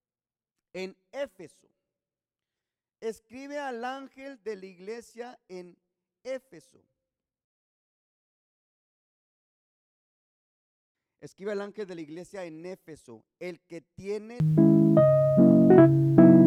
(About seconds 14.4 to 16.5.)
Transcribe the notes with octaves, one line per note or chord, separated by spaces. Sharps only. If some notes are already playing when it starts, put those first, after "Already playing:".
Already playing: D#3
G#3 C#4 E4
C#3 D#5
F#3 A#3 C#4 E4
F#4
C#3 E4
F#3 B3 D#4 E4